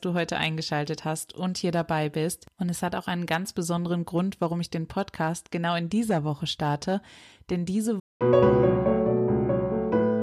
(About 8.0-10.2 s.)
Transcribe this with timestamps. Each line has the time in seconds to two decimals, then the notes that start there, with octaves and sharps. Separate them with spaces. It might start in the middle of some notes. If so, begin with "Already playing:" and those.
8.21 B2 B4
8.33 C#5
8.42 C#2 B4
8.63 F#3 C#5
8.85 A3 C#5
9.06 B2 D5
9.28 C#2
9.49 F#3 C#5
9.71 A3
9.92 A2 B4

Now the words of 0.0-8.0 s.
du heute eingeschaltet hast und hier dabei bist. Und es hat auch einen ganz besonderen Grund, warum ich den Podcast genau in dieser Woche starte. Denn diese